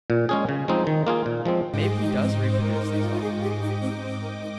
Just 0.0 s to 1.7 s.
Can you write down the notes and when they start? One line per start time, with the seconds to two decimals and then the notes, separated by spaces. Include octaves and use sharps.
0.10 A#2
0.29 G#3 C#4 G#4
0.49 C#3
0.68 F3 G#3 C4 D#4
0.87 D#3
1.07 A#3 F4 G#4
1.26 A#2
1.45 F3 G#3 C4